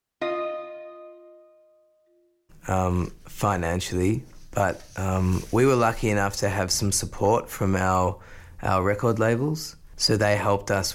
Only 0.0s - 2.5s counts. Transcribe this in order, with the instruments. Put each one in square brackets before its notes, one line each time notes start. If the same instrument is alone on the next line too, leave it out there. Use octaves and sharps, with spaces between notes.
[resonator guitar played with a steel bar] F4 D#5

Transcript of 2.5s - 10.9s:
um, financially. But um, we were lucky enough to have some support from our, our record labels. So they helped us